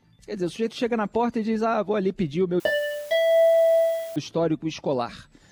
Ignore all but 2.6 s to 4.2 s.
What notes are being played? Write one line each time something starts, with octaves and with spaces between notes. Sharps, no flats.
D5
E5